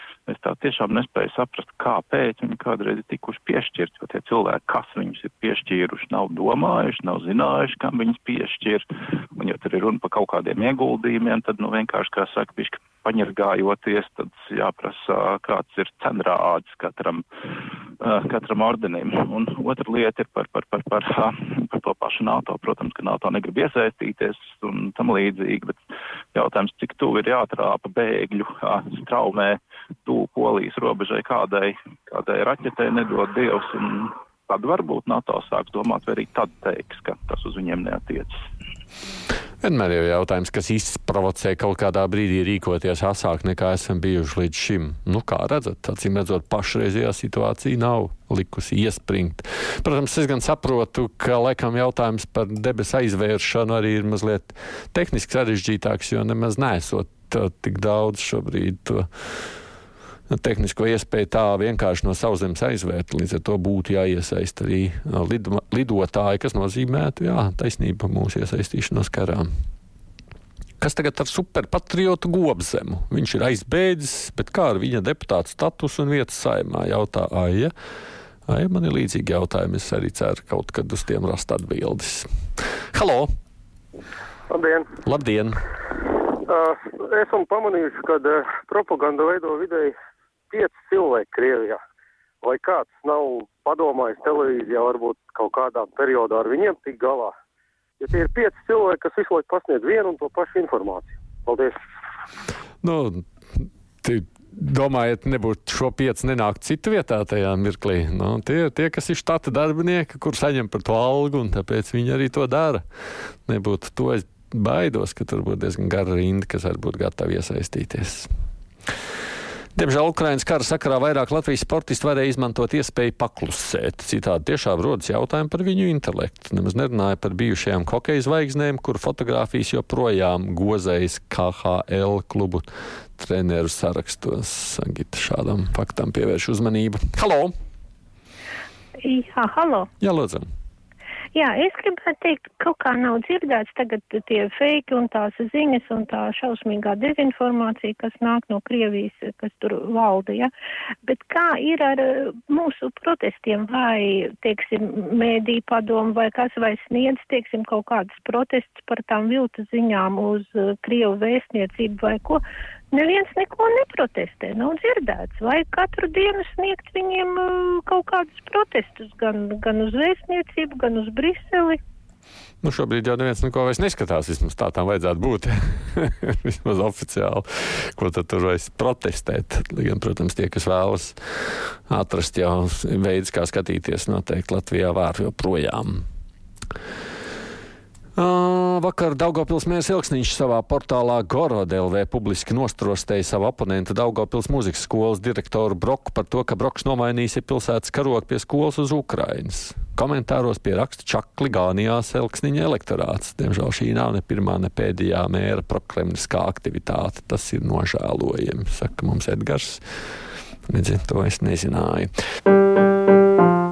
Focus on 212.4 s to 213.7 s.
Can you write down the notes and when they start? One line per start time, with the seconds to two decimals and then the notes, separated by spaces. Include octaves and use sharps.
212.46 G3
212.76 G3
213.08 G3
213.38 F3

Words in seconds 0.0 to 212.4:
Es tā tiešām nespēju saprast, kāpēc viņi kādreiz ir tikuši piešķirti, jo tie cilvēki, kas viņus ir piešķīruši, nav domājuši, nav zinājuši, kam viņus piešķir. Un, ja tur ir runa par kaut kādiem ieguldījumiem, tad, nu, vienkārši, kā saka, bišķi paņirgājoties, tad jāprasa, kāds ir cenrāds katram, katram ordenim. Un otra lieta ir par, par, par, par, par to pašu NATO. Protams, ka NATO negrib iesaistīties un tam līdzīgi, bet jautājums, cik tuvu ir jātrāpa bēgļu straumē, tuvu polijas robežai kādai, kādai raķetei nedod Dievs. Un, Tad varbūt NATO sāks domāt, vai arī tad teiks, ka tas uz viņiem neatiecas. Vienmēr ir jautājums, kas izprovocē kaut kādā brīdī rīkoties asāk nekā esam bijuši līdz šim. Nu, kā redzat, acīm redzot, pašreizējā situācija nav likusi iespringt. Protams, es gan saprotu, ka laikam jautājums par debesu aizvēršanu arī ir mazliet tehniski sarežģītāks, jo nemaz nesot tik daudz šobrīd to tehnisko iespēju tā vienkārši no sauszemes aizvērt. Līdz ar to būtu jāiesaist arī lido, lidotāji, kas nozīmētu, jā, taisnība mūsu iesaistīšanos karā. Kas tagad ar superpatriotu gobzemu? Viņš ir aizbēdzis, bet kā ar viņa deputāta statusu un vietas saimā jautā Aija. Aija, man ir līdzīgi jautājumi, es arī ceru kaut kad uz tiem rast atbildes. Halo! Labdien! Labdien. Uh, esam pamanījuši, ka uh, propaganda veido vidēji pieci cilvēki Krievijā. Vai kāds nav padomājis televīzijā, varbūt kaut kādā periodā ar viņiem tik galā? Ja tie ir pieci cilvēki, kas visu laiku pasniedz vienu un to pašu informāciju. Paldies! Nu, Domājat, nebūtu šo pieci nenākt citu vietā tajā mirklī. Nu, tie ir tie, kas ir štata darbinieki, kur saņem par to algu, un tāpēc viņi arī to dara. Nebūtu to es baidos, ka tur būtu diezgan gara rinda, kas var būt gatavi iesaistīties. Diemžēl Ukraiņas kara sakarā vairāk Latvijas sportisti varēja izmantot iespēju paklusēt. Citādi tiešām rodas jautājumi par viņu intelektu. Nemaz nerunāja par bijušajām hokeja zvaigznēm, kur fotografijas joprojām gozējas KHL klubu treneru sarakstos. Sagita šādam faktam pievērš uzmanību. Halo! Jā, halo! Jā, lūdzu! Jā, es gribētu teikt, kaut kā nav dzirdēts tagad tie feiki un tās ziņas un tā šausmīgā dezinformācija, kas nāk no Krievijas, kas tur valda, ja. Bet kā ir ar uh, mūsu protestiem vai, teiksim, mēdī padomu vai kas vai sniedz, teiksim, kaut kādas protestus par tām viltu ziņām uz uh, Krievu vēstniecību vai ko? Neviens neko neprotestē, nav dzirdēts. Vai katru dienu sniegt viņiem uh, kaut kādus protestus gan, gan uz vēstniecību, gan uz Briseli? Nu, šobrīd jau neviens neko vairs neskatās. Vismaz tā tam vajadzētu būt. vismaz oficiāli. Ko tad tur vairs protestēt? Gan, protams, tie, kas vēlas atrast jau veids, kā skatīties, noteikti Latvijā var joprojām. Vakar Daugopils mērs Ilksniņš savā portālā Gorodlv publiski nostrostēja savu oponentu Daugopils mūzikas skolas direktoru Broku par to, ka Broks nomainīs pilsētas karogu pie skolas uz Ukrainas. Komentāros pie raksta čakli gānījās Elksniņa elektorāts. Diemžēl šī nav ne pirmā, ne pēdējā mēra prokremniskā aktivitāte. Tas ir nožēlojami, saka mums Edgars. Redziet, to es nezināju.